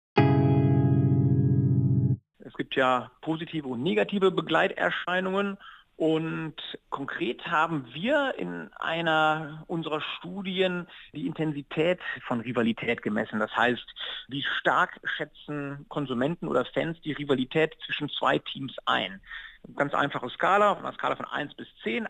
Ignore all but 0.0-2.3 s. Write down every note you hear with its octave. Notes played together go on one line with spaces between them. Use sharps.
B1 G2 C#3 E4 G#4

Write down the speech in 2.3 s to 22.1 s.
Es gibt ja positive und negative Begleiterscheinungen und konkret haben wir in einer unserer Studien die Intensität von Rivalität gemessen. Das heißt, wie stark schätzen Konsumenten oder Fans die Rivalität zwischen zwei Teams ein. Ganz einfache Skala, eine Skala von 1 bis 10.